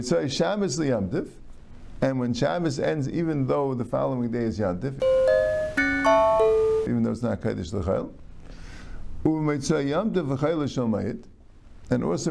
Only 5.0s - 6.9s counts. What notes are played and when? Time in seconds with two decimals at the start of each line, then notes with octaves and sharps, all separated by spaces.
5.02 C5
5.28 D#5
5.77 C#4 F#6 A6 C#7
6.05 E5 A5 C#6
6.40 A4